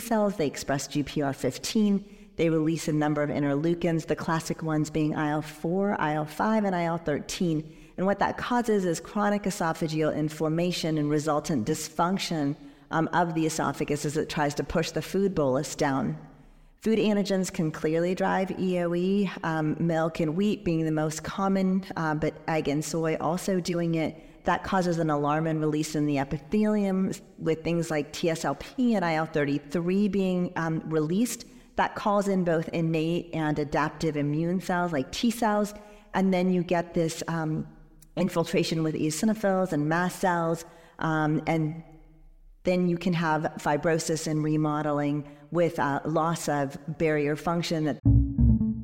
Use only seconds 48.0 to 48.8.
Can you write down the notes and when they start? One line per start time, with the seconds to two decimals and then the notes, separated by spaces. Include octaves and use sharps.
48.06 B1 A2 C#4
48.38 C2 A#2 A#3
48.49 A3
48.60 A3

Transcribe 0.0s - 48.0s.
cells. They express GPR15. They release a number of interleukins, the classic ones being IL 4, IL 5, and IL 13. And what that causes is chronic esophageal inflammation and resultant dysfunction um, of the esophagus as it tries to push the food bolus down. Food antigens can clearly drive EOE, um, milk and wheat being the most common, uh, but egg and soy also doing it. That causes an alarmin release in the epithelium with things like TSLP and IL 33 being um, released. That calls in both innate and adaptive immune cells like T cells. And then you get this um, infiltration with eosinophils and mast cells. Um, and then you can have fibrosis and remodeling with uh, loss of barrier function that